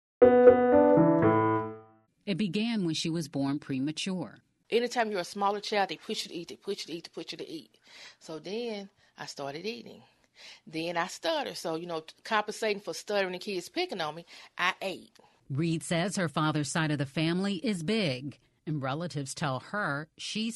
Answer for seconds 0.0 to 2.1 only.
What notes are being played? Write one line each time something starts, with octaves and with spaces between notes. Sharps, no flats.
B3
B3
D4
E3
A2